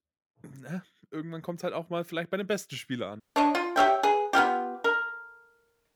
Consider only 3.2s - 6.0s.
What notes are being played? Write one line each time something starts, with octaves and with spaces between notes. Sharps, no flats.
D4 C#5 D#5
F4
G4 C#5 E5 G5
G#4 B4
B3 E4 F4 G4
A#4